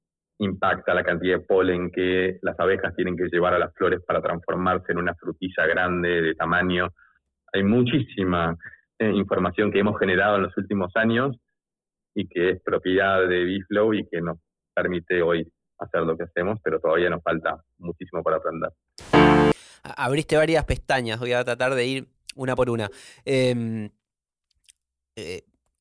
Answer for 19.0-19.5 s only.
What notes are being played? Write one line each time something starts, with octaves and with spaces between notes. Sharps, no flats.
D2 D3 F3 A3